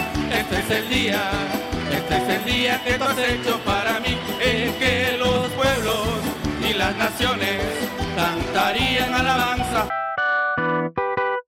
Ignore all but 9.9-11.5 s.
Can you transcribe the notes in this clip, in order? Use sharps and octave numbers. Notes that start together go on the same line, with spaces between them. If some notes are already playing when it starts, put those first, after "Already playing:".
Already playing: E5 G5
D5 F#5
E3 B3 D4 B4 D5
G4 B4
G4 B4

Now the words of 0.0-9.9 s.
este es el día, este es el día que tú has hecho para mí, en que los pueblos las naciones cantarían alabanzas